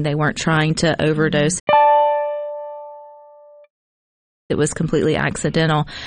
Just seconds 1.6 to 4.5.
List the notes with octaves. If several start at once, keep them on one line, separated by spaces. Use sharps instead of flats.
D5 A5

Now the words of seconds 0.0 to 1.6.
They weren't trying to overdose.